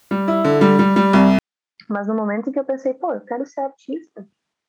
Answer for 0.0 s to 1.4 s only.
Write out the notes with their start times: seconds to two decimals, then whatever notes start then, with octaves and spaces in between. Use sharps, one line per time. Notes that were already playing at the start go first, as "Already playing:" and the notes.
0.11 G3
0.28 E4
0.44 D3
0.61 G3
0.79 G3
0.96 G3
1.13 C2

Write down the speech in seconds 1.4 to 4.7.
Mas no momento em que eu pensei, pô, eu quero ser artista,